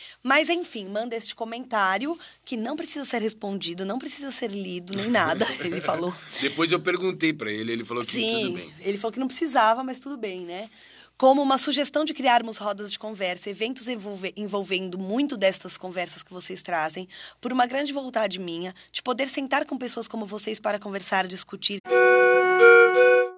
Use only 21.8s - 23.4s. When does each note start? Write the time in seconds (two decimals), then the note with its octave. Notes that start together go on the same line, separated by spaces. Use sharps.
21.90 F#4 B4
22.59 A#4
22.95 B4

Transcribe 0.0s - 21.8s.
Mas, enfim, manda este comentário que não precisa ser respondido, não precisa ser lido, nem nada. Ele falou. Depois eu perguntei para ele, ele falou que Sim, tudo bem. Ele falou que não precisava, mas tudo bem, né? Como uma sugestão de criarmos rodas de conversa, eventos envolve, envolvendo muito destas conversas que vocês trazem, por uma grande vontade minha de poder sentar com pessoas como vocês para conversar, discutir,